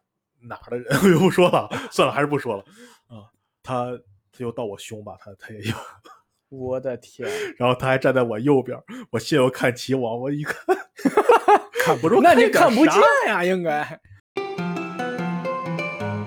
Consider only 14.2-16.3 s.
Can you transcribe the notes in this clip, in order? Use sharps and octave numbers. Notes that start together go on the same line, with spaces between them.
G4
F3
E4
B3
F3
C5
E3
D5
G#2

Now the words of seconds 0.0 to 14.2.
哪儿的人？我就不说了，算了，还是不说了。啊，他他又到我胸吧，他他也有。我的天，然后他还站在我右边，我斜右看齐，我我一看，看不住，那你看不见呀，应该。